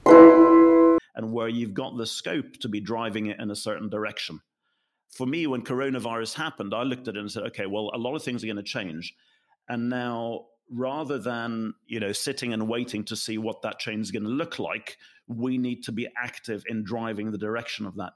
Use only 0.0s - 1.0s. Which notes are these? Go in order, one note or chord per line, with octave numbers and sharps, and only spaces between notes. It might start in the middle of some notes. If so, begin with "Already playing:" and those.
E4 B4 C6